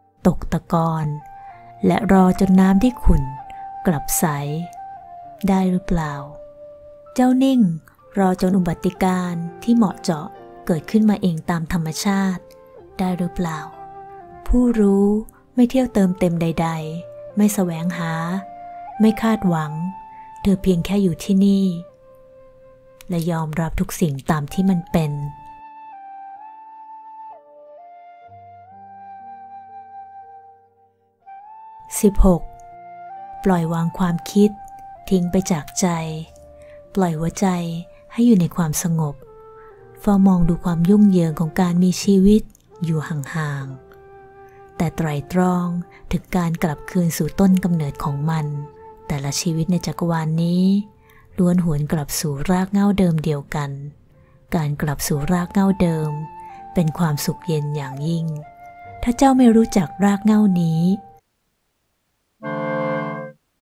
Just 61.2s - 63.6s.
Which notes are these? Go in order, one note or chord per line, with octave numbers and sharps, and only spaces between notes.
D3 E3 A3 D4 C5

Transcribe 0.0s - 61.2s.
ตกตะกอนและรอจนน้ำที่ขุ่นกลับใสได้หรือเปล่าเจ้านิ่งรอจนอุบัติการที่เหมาะเจาะเกิดขึ้นมาเองตามธรรมชาติได้หรือเปล่าผู้รู้ไม่เที่ยวเติมเต็มใดๆ ไม่แสวงหาไม่คาดหวังเธอเพียงแค่อยู่ที่นี่และยอมรับทุกสิ่งตามที่มันเป็น 16. ปล่อยวางความคิดทิ้งไปจากใจปล่อยหัวใจให้อยู่ในความสงบเฝ้ามองดูความยุ่งเหยิงของการมีชีวิตอยู่ห่างๆ แต่ไตรตรองถึงการกลับคืนสู่ต้นกำเนิดของมันแต่ละชีวิตในจักรวาลนนี้ล้วนหวนกลับสู่รากเง้าเดิมเดียวกันการกลับสู่รากเง้าเดิมเป็นความสุขเย็นอย่างยิ่งถ้าเจ้าไม่รู้จักรากเง้านี้